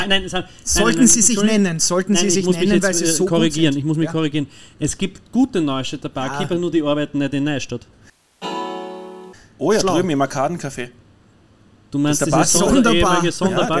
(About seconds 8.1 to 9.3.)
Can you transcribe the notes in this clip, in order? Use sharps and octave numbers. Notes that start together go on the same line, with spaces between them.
F#3 A3 B3 C#4 E4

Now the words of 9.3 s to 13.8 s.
Oh ja, Schlau. drüben im Arkadencafé. Du meinst Das ist der Sonderbar. ehemalige Sonderbar?